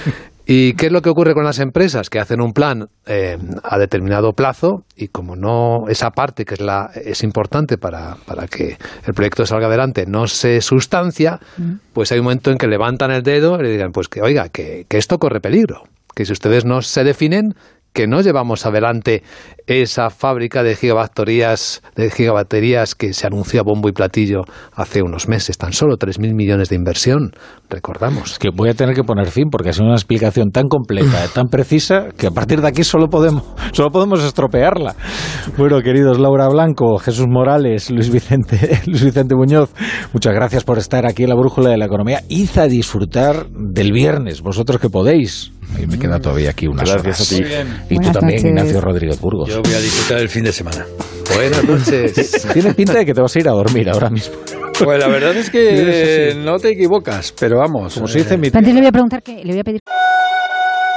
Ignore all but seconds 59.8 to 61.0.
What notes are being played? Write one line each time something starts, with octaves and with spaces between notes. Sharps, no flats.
F#5
F#5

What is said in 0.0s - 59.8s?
¿Y qué es lo que ocurre con las empresas? Que hacen un plan eh, a determinado plazo y como no esa parte que es la es importante para, para que el proyecto salga adelante no se sustancia, pues hay un momento en que levantan el dedo y le digan, pues que oiga, que, que esto corre peligro, que si ustedes no se definen, que no llevamos adelante esa fábrica de gigabaterías, de gigabaterías que se anunció a bombo y platillo hace unos meses, tan solo 3.000 millones de inversión, recordamos. Es que voy a tener que poner fin porque ha sido una explicación tan completa, tan precisa, que a partir de aquí solo podemos, solo podemos estropearla. Bueno, queridos Laura Blanco, Jesús Morales, Luis Vicente, Luis Vicente Muñoz, muchas gracias por estar aquí en la Brújula de la Economía. Id a disfrutar del viernes, vosotros que podéis. Mí me queda todavía aquí unas Gracias horas. a ti. Y tú también, noches. Ignacio Rodríguez Burgos. Yo voy a disfrutar el fin de semana. Buenas noches. Tiene pinta de que te vas a ir a dormir ahora mismo. Pues la verdad es que no te equivocas, pero vamos. Como se dice en mi antes le voy a preguntar que, le voy a pedir